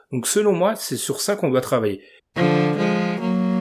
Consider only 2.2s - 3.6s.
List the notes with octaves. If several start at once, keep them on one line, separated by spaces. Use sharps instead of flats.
D3 F3
F3 G#3
F#3 A#3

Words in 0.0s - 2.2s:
Donc selon moi, c'est sur ça qu'on doit travailler